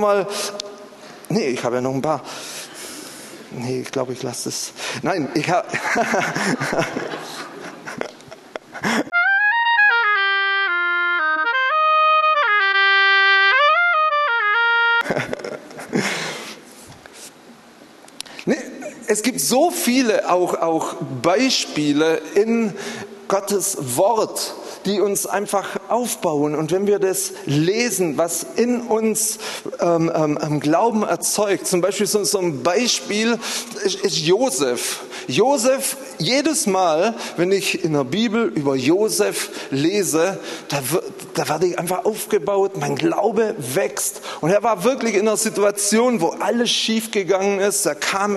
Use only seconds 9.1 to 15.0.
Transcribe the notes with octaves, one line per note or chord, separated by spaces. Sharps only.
F5
G5
G#5
A#5
A#5
G#5
A#4
G#4
G4
F4
D#4
D#4
A#4
C5
D#5
D#5
D5
A#4
G#4
G4
G4
C5
D5
D#5
F5
D#5
D5
A#4
G#4
A#4